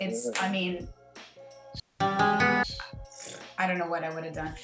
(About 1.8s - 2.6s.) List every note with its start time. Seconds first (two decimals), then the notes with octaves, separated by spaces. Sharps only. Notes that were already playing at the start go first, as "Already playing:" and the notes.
2.00 G3
2.19 G#3
2.40 B3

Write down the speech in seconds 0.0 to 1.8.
It's, Yeah. I mean,